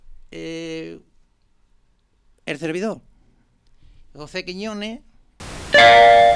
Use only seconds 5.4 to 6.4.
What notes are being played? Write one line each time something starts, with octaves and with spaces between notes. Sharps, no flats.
D5 F5